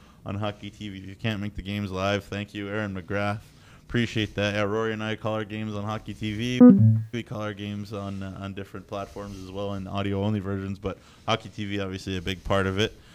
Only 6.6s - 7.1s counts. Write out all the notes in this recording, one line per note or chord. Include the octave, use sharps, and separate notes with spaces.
B3
G3
A2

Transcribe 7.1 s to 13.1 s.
We call our games on uh, on different platforms as well, in audio only versions. But Hockey TV, obviously, a big part of it.